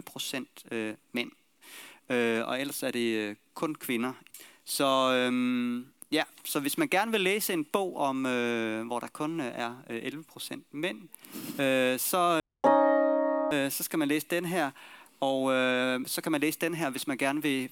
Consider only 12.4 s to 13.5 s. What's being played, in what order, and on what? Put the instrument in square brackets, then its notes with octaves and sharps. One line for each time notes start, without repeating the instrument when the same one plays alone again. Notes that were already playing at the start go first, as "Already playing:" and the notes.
[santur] C#4 D#4 D#5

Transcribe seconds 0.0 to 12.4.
procent øh, mænd, øh, og ellers er det øh, kun kvinder. Så øh, Ja, så hvis man gerne vil læse en bog om, øh, hvor der kun øh, er øh, 11 procent mænd, øh, så,